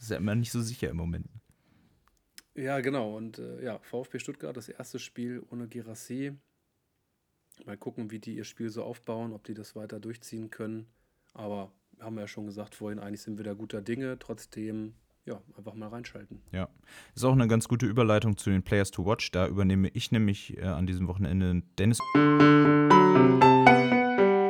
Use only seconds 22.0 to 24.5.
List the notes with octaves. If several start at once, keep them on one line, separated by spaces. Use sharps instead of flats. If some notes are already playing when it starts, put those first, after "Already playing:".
Already playing: C6
D3
D3
D3
F#3 B5
C3
C3 A5
B3 F#5
B3
G3